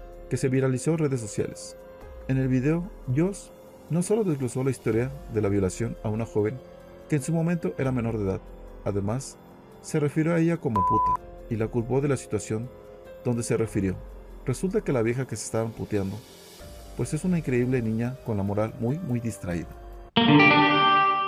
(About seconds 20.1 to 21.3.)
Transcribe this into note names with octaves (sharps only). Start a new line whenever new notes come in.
A#3
D3
G4
D4
G4